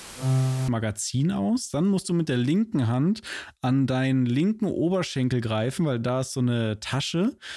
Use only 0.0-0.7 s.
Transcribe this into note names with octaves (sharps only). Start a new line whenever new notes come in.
C3